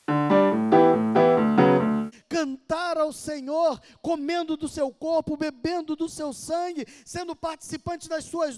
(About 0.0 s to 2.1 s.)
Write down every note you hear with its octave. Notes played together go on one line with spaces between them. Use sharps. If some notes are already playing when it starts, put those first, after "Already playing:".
D3
G3 D4
A2
E3 B3 E4 G4
A2
E3 B3 E4 G4
D2
C#3 F#3 B3 F#4
D2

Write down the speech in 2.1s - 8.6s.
cantar ao Senhor, comendo do seu corpo, bebendo do seu sangue, sendo participante das suas